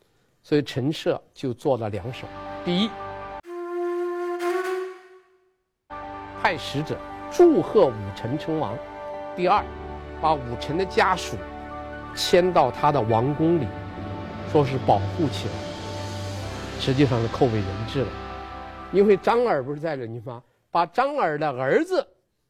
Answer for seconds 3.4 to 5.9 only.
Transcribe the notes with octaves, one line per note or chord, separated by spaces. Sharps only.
F4
F4
F#4
F#4